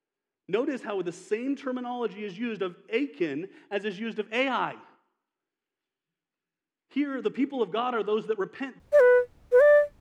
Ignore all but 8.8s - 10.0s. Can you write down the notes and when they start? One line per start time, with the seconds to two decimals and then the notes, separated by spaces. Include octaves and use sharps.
8.93 D5
9.00 B4
9.52 B4
9.60 D5